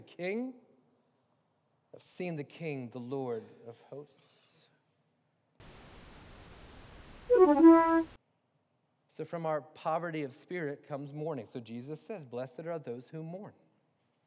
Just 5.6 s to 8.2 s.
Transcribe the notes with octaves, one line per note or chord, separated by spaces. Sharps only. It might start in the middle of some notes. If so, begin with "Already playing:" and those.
B4
F#4
D4
C#4
E4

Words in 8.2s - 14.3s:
So from our poverty of spirit comes mourning. So Jesus says, Blessed are those who mourn.